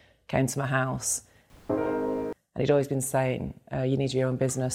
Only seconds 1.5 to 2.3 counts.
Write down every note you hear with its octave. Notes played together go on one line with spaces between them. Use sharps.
G#1 G#2 G#3 C4 C5
A#4
C5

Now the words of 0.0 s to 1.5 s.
came to my house.